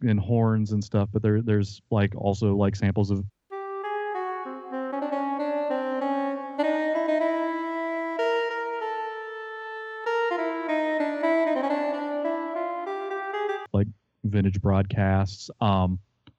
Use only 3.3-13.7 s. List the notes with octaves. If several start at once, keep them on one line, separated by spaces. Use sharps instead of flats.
G4
G#4
F#4
C4
C4
C#4
D4
C#4
D4
C4
C#4
D4
D#4
E4
D#4
E4
A#4
A#4
A4
A#4
F4
E4
D#4
D4
E4
D#4
C4
C#4
D4
D4
E4
F4
G4
G4
G#4
G4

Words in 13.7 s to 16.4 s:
like vintage broadcasts. Um,